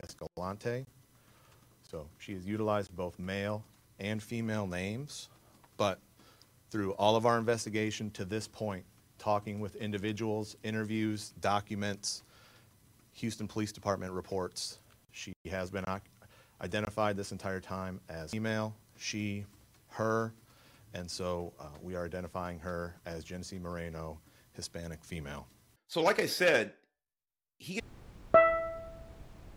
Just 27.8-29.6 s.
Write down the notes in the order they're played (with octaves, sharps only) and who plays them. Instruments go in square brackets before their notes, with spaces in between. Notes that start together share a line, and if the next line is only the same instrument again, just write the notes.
[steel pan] E5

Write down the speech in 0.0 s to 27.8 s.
Escalante. So she has utilized both male and female names. But through all of our investigation to this point, talking with individuals, interviews, documents, Houston Police Department reports, she has been identified this entire time as female, she, her, and so uh, we are identifying her as Genesse Moreno, Hispanic female. So, like I said, he